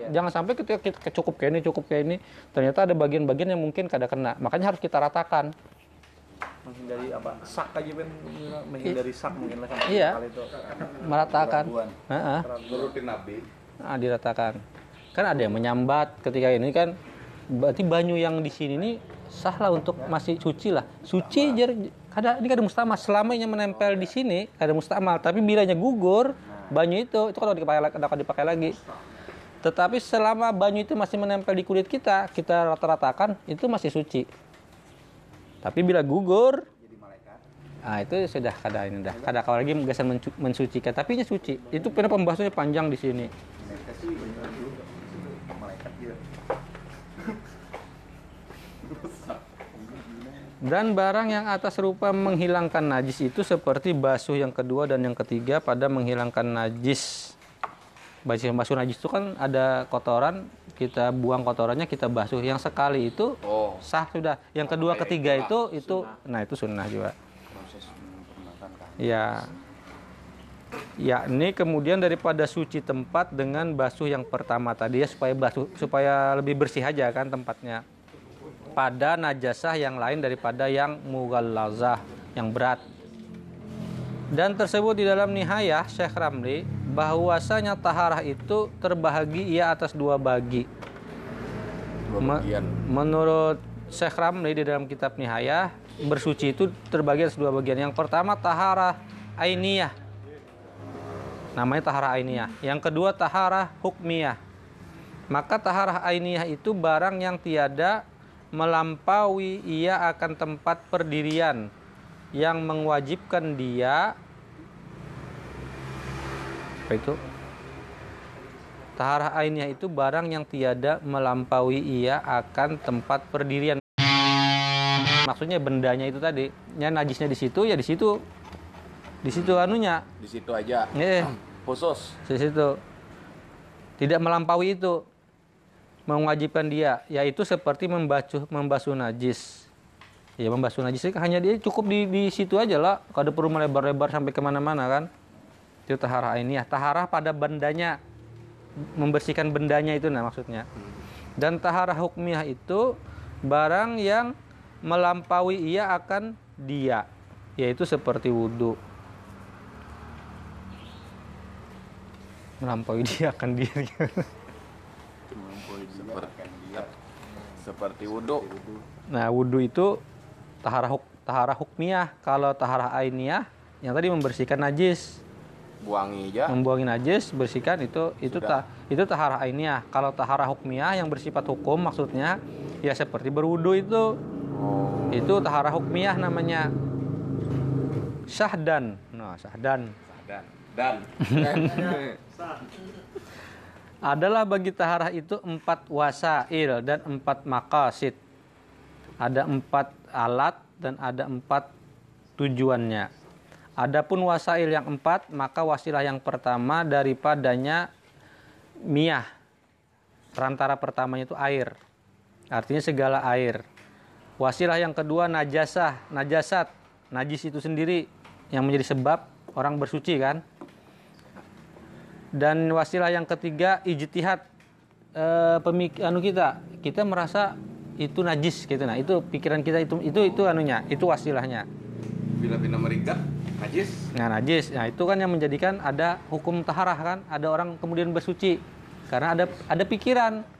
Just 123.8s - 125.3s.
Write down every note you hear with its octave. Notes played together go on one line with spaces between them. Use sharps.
C#3
D3